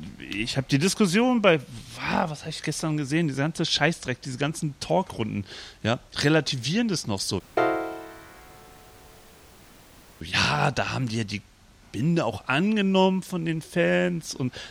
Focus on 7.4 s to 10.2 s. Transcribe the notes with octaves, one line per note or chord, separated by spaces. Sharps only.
E4 F#4 A4 C5 D#5 F5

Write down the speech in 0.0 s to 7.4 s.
ich habe die Diskussion bei, wow, was habe ich gestern gesehen, diese ganze Scheißdreck, diese ganzen Talkrunden, ja, relativieren das noch so.